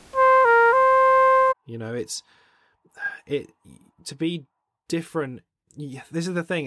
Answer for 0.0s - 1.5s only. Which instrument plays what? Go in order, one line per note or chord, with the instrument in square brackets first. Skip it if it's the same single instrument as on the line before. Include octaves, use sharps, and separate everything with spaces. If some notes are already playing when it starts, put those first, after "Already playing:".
[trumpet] C5
A#4
C5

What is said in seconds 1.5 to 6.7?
You know, it's it to be different. This is the thing.